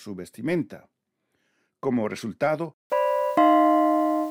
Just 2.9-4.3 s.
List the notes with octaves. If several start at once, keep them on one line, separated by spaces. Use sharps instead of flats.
C5 D5 B5
D#4 D#5 F5 C6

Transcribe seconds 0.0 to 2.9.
su vestimenta. Como resultado,